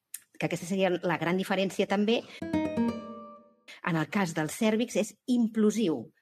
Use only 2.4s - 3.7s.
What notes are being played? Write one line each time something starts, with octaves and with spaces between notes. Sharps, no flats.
E4
D#4
D#5
A#3
D5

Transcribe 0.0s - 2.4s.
que aquesta seria la gran diferència també,